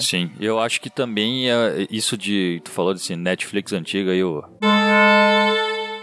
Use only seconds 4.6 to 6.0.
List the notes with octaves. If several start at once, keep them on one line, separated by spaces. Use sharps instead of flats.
G#3 A4